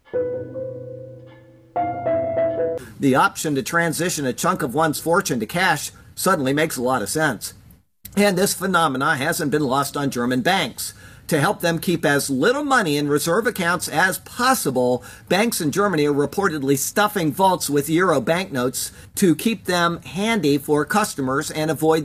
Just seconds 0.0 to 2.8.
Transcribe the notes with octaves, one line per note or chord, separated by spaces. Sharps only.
B4
B4
C5
F5
E5
E5
B4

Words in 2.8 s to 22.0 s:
the option to transition a chunk of one's fortune to cash suddenly makes a lot of sense. And this phenomena hasn't been lost on German banks. To help them keep as little money in reserve accounts as possible, banks in Germany are reportedly stuffing vaults with euro banknotes to keep them handy for customers and avoid